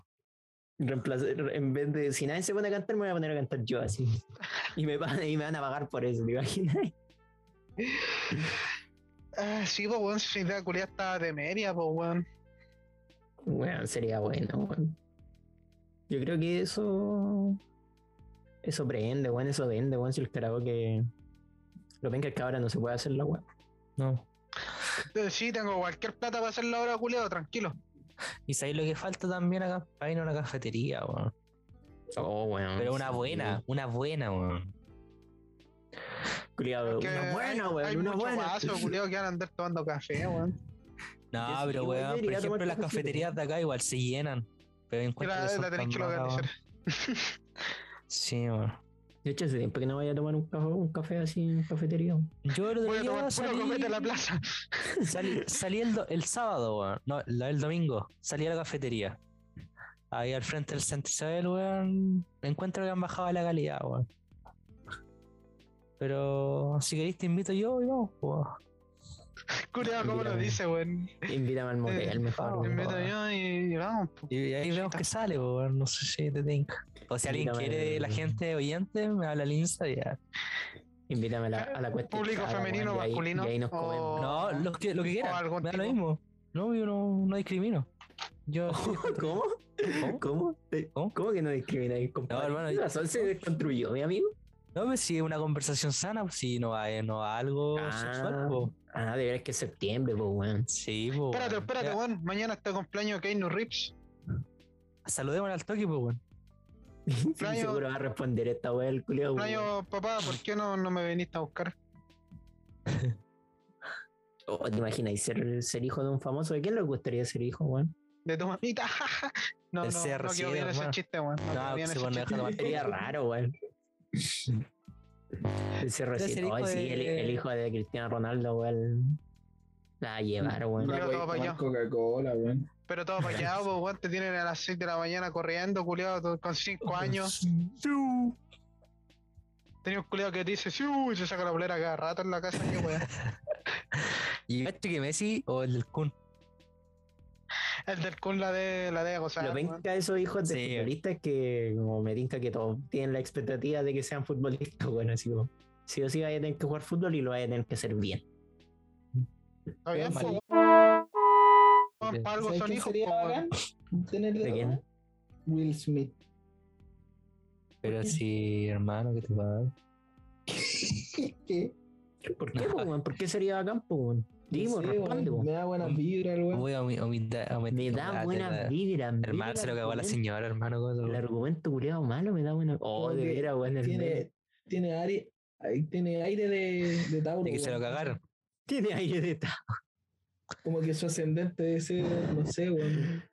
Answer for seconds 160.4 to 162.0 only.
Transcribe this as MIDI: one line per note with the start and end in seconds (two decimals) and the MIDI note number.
160.52 160.98 57
160.52 160.98 64
161.16 161.81 68
161.16 161.81 83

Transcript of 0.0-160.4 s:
Reemplaza- en vez de, si nadie se pone a cantar, me voy a poner a cantar yo así. Y me, van- y me van a pagar por eso, ¿te imaginas? Ah, sí, pues weón, si la culiada estaba de media, pues weón. Bueno, sería bueno, weón. Yo creo que eso. Eso prende, weón, eso vende, weón. Si el karaoke. Lo ven que el cabra no se puede hacer la weón. No. Sí, tengo cualquier plata para hacer la hora culiado, tranquilo. Y sabéis lo que falta también acá, para ir a una cafetería, weón. Oh, weón. Pero una sí. buena, una buena, weón. Culiado, una buena, hay, weón. hay Una buena. vasos culiados que van a andar tomando café, weón. No, sí, pero weón, weón, por ejemplo, las cafeterías de acá igual se llenan. Pero encuentro la, que la tenéis que weón. Sí, weón. De hecho, hace tiempo que no vaya a tomar un café, un café así en cafetería. Yo el Voy a tomar salí, a la plaza. salí, salí el, do- el sábado, weón. No, la- el domingo. Salí a la cafetería. Ahí al frente del Santa Isabel, weón. Encuentro que han bajado la calidad, weón. Pero si queréis te invito yo y vamos, weón. Culiado, ¿cómo lo dice, weón? Invítame al motel, mejor. Te invito yo y, y vamos. Y ahí vemos que sale, weón. No sé si te tinca. O si alguien quiere, la gente oyente, me habla al Insta y ya. Invítame a la, a la cuesta. Público femenino, masculino, Y ahí nos o- comemos. No, lo que, lo que quieran. Me da lo mismo. No, yo no, no discrimino. Yo. ¿Cómo? ¿Cómo? ¿Cómo? ¿Te- ¿Cómo? ¿Cómo que no discrimináis, compadre? hermano, ¿Qué razón se desconstruyó, mi amigo? No, pues si es una conversación sana, pues si no va, no algo Ah. sexual, pues. Ah, de veras que es septiembre, pues, weón. Sí, pues. Espérate, espérate, Ya, weón. Mañana está cumpleaños Keanu Rips. Saludemos al toque, pues, weón. Sí, Playo- seguro va a responder esta weá el weón. Cumpleaños, papá, ¿por qué no, no me viniste a buscar? Oh, ¿Te imaginas ser, ser hijo de un famoso? ¿De quién le gustaría ser hijo, weón? De tu mamita. No, no, no CR7, quedó bien ese chiste, weón. No, No, se ese chiste. Sería raro, weón. CR7, hijo ay, sí, el, de- el hijo de Cristiano Ronaldo, weón. La va a llevar, weón. No todo voy pa' a allá. tomar Coca-Cola, weón. Pero todo paqueado, pues, weón. Te tienen a las 6 de la mañana corriendo, culiado, con 5 años. Tenía un culiado que dice, "Siu", y se saca la bolera cada rato en la casa, y weón. ¿Y este que Messi o el del Kun? El del Kun la de la de gozar. Lo venga de esos hijos de Sí. futbolistas que, como me tinca que todos tienen la expectativa de que sean futbolistas, bueno, así como, sí o sí vaya a tener que jugar fútbol y lo vaya a tener que hacer bien. Está bien, pues, Malito.